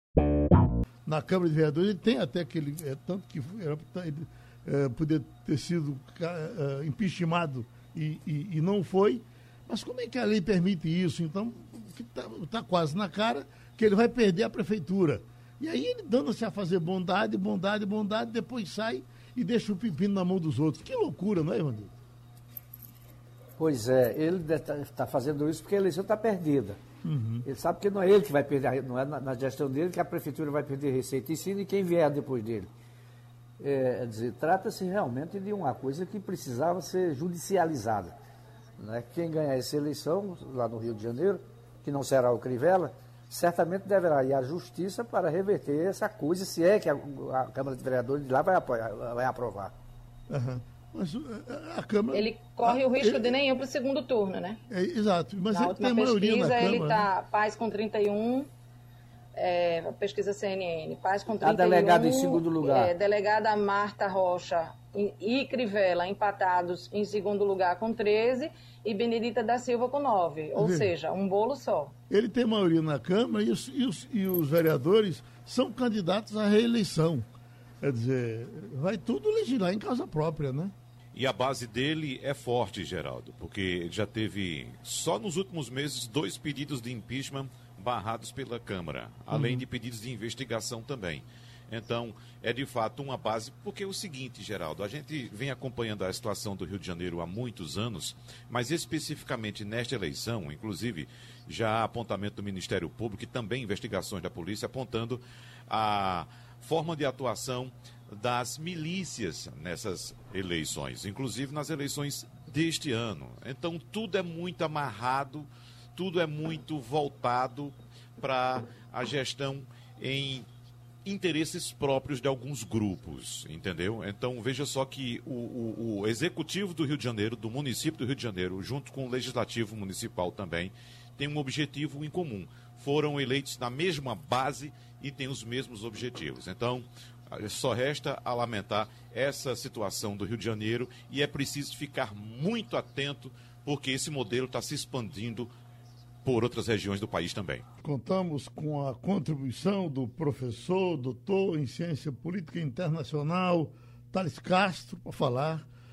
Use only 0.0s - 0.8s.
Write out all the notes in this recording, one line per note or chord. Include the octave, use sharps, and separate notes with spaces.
D2 D3
F#2 B2 D#3 F3
A#1